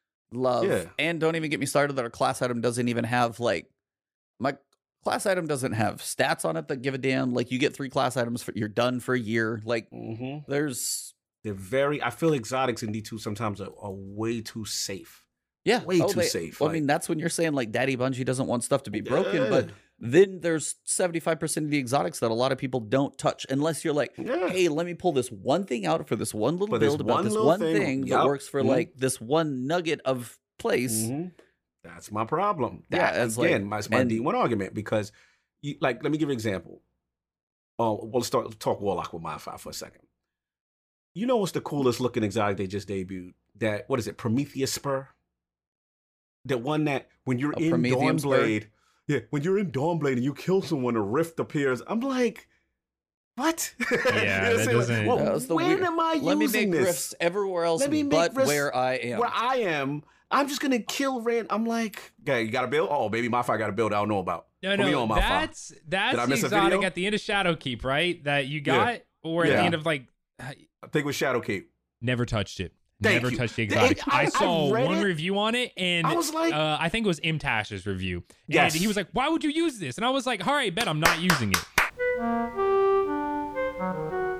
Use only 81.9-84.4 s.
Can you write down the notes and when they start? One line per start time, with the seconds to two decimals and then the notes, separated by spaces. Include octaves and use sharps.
81.99 B4
82.17 A#3
82.56 G4
83.06 D4
83.55 C5
83.79 F#3
83.93 D#3
84.11 F#4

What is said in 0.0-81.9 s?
love. Yeah. And don't even get me started that our class item doesn't even have like my class item doesn't have stats on it that give a damn. Like you get three class items for you're done for a year. Like Mhm. there's They're very. I feel exotics in D two sometimes are, are way too safe. yeah, Way oh, too they- safe, Well, I mean, that's when you're saying like Daddy Bungie doesn't want stuff to be broken, but then there's 75% of the exotics that a lot of people don't touch unless you're like, Yeah. hey, let me pull this one thing out for this one little For build about this one thing. thing, that works for Mhm. like this one nugget of place. Mhm. That's my problem. Yeah, That, it's like- again, my, my and- D one argument because, you, like, let me give you an example. Oh, we'll start let's talk Warlock with Modifier for a second. You know what's the coolest looking exotic they just debuted? That what is it? Prometheus Spur. The one that when you're A in Promethium Spur? Dawnblade, yeah, when you're in Dawnblade and you kill someone, a rift appears. I'm like, what? Yeah, You know that doesn't- Well, That was the when weird- am I Let me using make this? rifts everywhere else Let me make but rifts where I am. where I am, I'm just gonna kill Rand. I'm like, okay, you got to build. Oh, baby, Modifier got a build. I don't know about. No, Put me no, on my that's that's Did I the miss exotic at the end of Shadowkeep, right? That you got, or at Yeah. the end of like, I think it was Shadowkeep. never touched it. Thank never you. touched the exotic. I- I, I saw one it. review on it, and I was like- uh, I think it was M Tash's review. Yes. And he was like, "Why would you use this?" And I was like, "All right, bet I'm not using it."